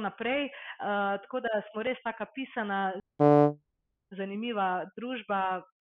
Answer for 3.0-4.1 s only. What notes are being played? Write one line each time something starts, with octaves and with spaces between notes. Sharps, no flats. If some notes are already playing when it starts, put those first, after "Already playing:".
D3